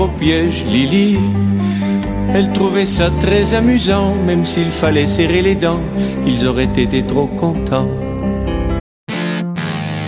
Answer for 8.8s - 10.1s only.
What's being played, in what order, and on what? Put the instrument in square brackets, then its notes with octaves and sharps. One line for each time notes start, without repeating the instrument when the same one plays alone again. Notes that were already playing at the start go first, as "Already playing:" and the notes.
[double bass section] F3 [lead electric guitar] A3 D4
[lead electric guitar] D#2 [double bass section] G#2